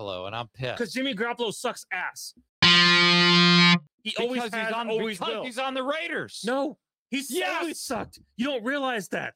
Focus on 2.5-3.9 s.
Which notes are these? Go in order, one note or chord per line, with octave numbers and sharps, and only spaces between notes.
F3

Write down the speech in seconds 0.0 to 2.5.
Garoppolo, and I'm pissed. Because Jimmy Garoppolo sucks ass.